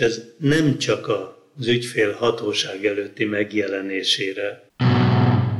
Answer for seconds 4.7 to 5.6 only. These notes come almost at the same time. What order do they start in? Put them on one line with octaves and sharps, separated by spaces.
B2 F#3 G#2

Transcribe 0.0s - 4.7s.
ez nem csak az ügyfél hatóság előtti megjelenésére